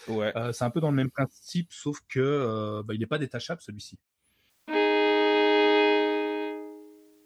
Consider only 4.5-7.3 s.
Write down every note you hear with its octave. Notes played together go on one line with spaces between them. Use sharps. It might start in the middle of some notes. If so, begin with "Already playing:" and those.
D#4 G#4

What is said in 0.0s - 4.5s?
Ouais. c'est un peu dans le même principe, sauf que bah, il n'est pas détachable celui-ci.